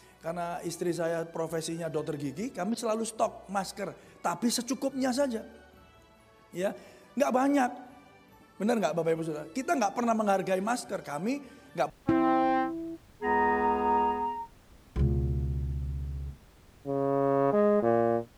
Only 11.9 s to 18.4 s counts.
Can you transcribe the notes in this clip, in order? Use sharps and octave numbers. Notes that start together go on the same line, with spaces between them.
C4 E4
C#2 B3 G#4 A#5
C#2 B2
C#3
G#3
A#2